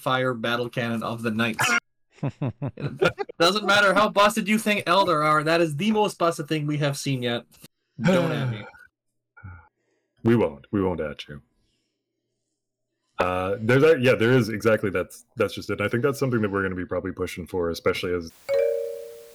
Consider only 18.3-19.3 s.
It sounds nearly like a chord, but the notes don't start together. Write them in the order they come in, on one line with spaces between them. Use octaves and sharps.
C#5 A#4 D5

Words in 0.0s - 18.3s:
fire battle cannon of the knights. Doesn't matter how busted you think Eldar are, that is the most busted thing we have seen yet. Don't at me. We won't. We won't at you. Uh, there's. Yeah, there is exactly. That's that's just it. And I think that's something that we're going to be probably pushing for, especially as